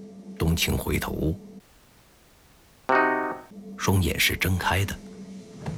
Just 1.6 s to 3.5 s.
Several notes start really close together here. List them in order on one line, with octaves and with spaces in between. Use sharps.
C3 F#4 D#4